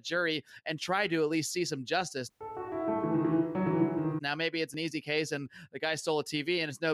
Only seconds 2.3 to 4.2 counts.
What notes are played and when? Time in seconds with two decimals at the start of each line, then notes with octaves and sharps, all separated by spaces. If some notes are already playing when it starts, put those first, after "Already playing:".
2.41 A4
2.57 F#4
2.72 E4
2.88 A3
3.03 E3
3.14 D#3
3.24 E3
3.55 F#3
3.66 E3
3.82 E3
3.97 D#3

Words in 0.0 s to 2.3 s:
jury and try to at least see some justice.